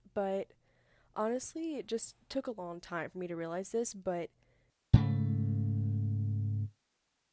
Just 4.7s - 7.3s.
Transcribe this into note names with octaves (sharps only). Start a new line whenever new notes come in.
G#2 C#3 A3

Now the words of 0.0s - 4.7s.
But honestly, it just took a long time for me to realize this, but